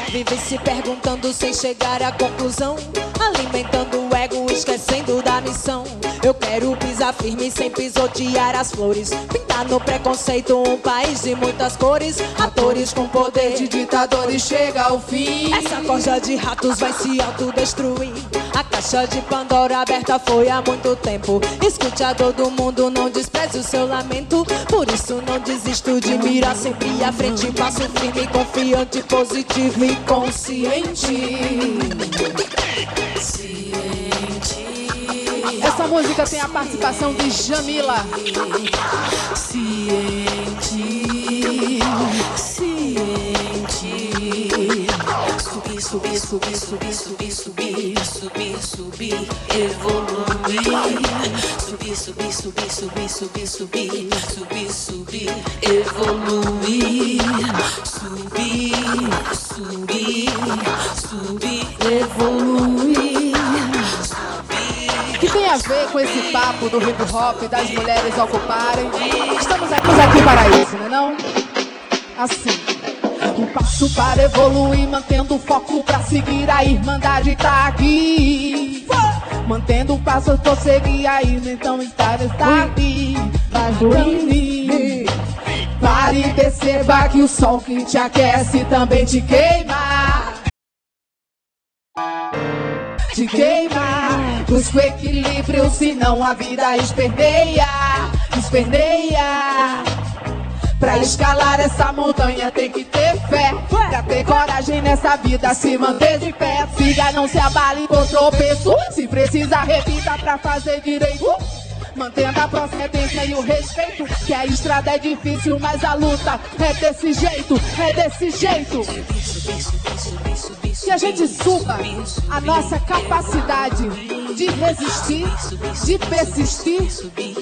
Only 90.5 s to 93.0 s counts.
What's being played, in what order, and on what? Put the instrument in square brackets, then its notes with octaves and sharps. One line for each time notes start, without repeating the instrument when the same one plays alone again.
[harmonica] E4 G#5 [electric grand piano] F#5 D6
[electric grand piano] A1 C5 [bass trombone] D3 [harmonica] A#3 C4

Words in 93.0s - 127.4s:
te queima. Busca o equilíbrio, senão a vida esperneia, esperneia. Pra escalar essa montanha tem que ter fé. Pra ter coragem nessa vida, se manter de pé. Siga, não se abale com tropeço. Se precisa, repita pra fazer direito. Mantendo a procedência e o respeito. Que a estrada é difícil, mas a luta é desse jeito, é desse jeito. Que a gente suba a nossa capacidade de resistir, de persistir,